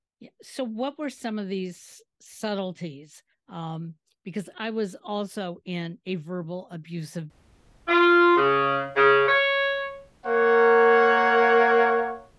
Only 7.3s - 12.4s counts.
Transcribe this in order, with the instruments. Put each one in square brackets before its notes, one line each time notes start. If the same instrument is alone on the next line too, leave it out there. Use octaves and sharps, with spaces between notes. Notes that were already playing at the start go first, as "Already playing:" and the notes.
[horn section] F4
C#3
C#3
C#5
[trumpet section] A#3 A#4 C#5 F#5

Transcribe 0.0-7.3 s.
so what were some of these subtleties? Um, because I was also in a verbal abusive